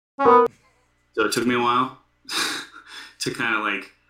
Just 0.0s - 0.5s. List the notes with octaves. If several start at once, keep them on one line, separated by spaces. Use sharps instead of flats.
C#4
B3 A#4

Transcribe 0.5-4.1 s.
So it took me a while to kind of like